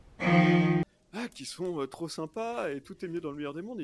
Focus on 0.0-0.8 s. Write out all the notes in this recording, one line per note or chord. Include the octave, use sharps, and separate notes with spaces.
D#3 F3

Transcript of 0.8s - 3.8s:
ah, qui sont euh, trop sympas et tout est mieux dans le meilleur des mondes.